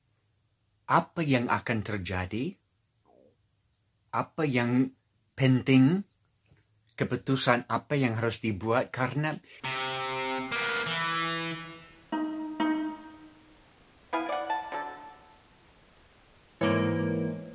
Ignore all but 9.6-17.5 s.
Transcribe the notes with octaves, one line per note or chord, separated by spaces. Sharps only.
C3
A#3 B3
E3
D#4
D#4
B3 E4 F5 G#5
D5 F#5
A5
D3 F#3 A4
G#2 E3 A#3 C#5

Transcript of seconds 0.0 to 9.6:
apa yang akan terjadi, apa yang penting, keputusan apa yang harus dibuat karena